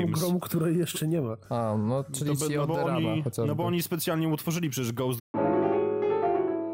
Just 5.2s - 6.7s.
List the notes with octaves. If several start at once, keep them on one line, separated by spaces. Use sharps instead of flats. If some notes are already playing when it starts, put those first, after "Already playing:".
A2 E3 G#3 C#4 E4
D#4 F4
E4 F#4
F4 G4
F#4 G#4
G#4
G4 A4
F4 G4
E4 F#4
E4